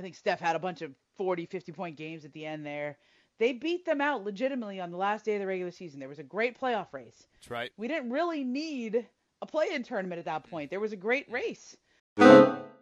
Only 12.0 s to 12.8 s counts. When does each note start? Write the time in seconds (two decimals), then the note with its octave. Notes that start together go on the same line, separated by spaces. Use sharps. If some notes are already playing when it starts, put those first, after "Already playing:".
12.18 G#2
12.21 B3
12.23 C4
12.26 C#3
12.29 A3